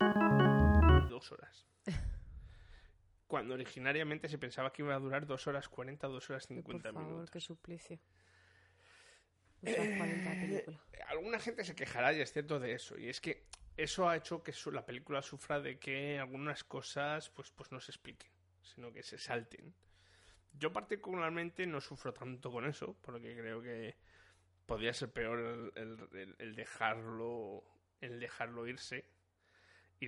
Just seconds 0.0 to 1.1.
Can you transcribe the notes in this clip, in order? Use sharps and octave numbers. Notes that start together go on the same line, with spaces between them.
G#3 F#4
G#3
E4
C#3
F#4
G#3
D#2
D#2
E4
C#3 F#4